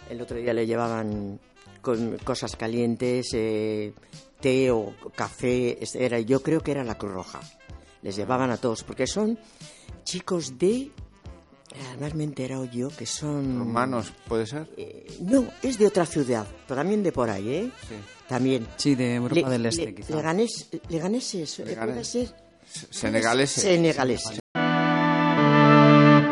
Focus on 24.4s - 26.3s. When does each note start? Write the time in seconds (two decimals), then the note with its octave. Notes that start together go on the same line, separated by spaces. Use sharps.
24.55 E3 B3 D4 F#5
24.96 A5
25.37 D3 A3 D4 B4
25.65 E5